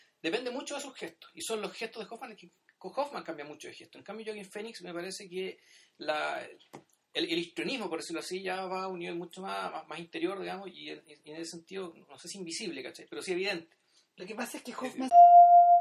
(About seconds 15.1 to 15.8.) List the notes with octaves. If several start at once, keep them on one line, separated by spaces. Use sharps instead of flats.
F5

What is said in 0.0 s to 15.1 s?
depende mucho de sus gestos. Y son los gestos de Hoffman que Hoffman cambia mucho de gesto. En cambio, Joaquin Phoenix me parece que la, el, el histrionismo, por decirlo así, ya va a un nivel mucho más, más, más interior, digamos, y en, y en ese sentido, no sé si invisible, ¿cachai? Pero sí evidente. Lo que pasa es que Hoffman